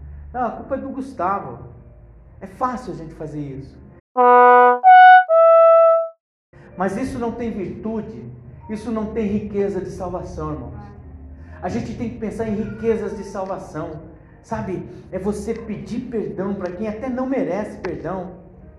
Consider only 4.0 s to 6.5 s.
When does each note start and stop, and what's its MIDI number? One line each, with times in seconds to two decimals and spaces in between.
4.18 4.73 59
4.85 5.17 78
5.31 6.06 76